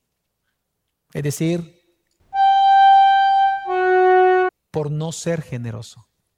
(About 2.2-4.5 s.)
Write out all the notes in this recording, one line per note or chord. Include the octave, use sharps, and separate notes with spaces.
G5
F#4